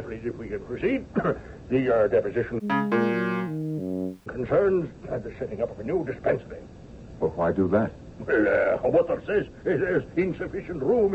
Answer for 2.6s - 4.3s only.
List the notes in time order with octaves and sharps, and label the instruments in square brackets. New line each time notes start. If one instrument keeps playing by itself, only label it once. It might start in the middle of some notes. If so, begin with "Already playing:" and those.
Already playing: [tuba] G#3
[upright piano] C#3
A#2
[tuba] F#3
D#3
F#2